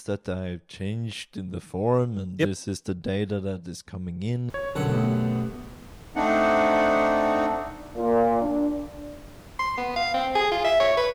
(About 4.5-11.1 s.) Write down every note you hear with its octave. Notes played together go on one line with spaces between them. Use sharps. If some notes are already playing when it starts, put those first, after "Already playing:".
C#5
B1 F#2 D3 F#5
A3 B3 G4
A3 C4 D4 D#4 F#5
A#2
D4
C6
B3
F5
C4
G#4
F4
E5
C#5
B4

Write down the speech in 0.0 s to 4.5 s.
that I changed in the form, and yep. this is the data that is coming in,